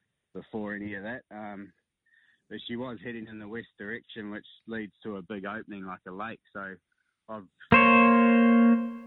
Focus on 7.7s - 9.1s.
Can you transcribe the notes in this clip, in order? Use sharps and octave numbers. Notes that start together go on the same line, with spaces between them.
A#3 C5 C#5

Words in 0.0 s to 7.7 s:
before any of that. Um, but she was heading in the west direction, which leads to a big opening like a lake. So I've